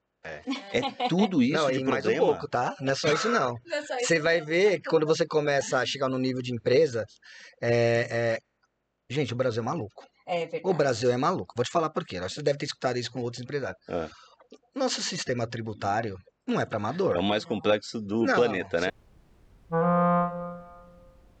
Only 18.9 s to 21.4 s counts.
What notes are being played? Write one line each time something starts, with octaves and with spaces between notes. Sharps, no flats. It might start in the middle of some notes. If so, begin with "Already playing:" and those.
E3
F3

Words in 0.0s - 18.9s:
É. é tudo isso não, de e mais um pouco, tá? Não é só isso não. não é só isso você vai ver que quando você começa a chegar no nível de empresa, é, é... gente, o Brasil é maluco. É verdade. O Brasil é maluco. Vou te falar por quê. Você deve ter escutado isso com outros empresários. É. Nosso sistema tributário não é para amador. É o mais complexo do não, planeta, né?